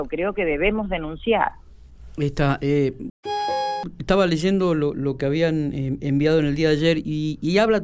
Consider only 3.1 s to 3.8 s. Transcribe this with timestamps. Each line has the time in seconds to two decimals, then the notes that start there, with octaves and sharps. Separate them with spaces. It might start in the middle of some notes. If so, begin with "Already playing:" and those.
3.25 G#4 G#5
3.48 C5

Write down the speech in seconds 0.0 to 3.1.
Creo que debemos denunciar. Está, eh,